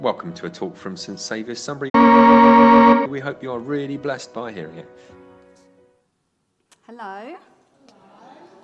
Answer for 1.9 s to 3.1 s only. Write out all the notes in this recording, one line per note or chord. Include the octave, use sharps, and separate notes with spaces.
A#3 C#4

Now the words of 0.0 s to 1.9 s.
Welcome to a talk from St Saviour's Sunbury.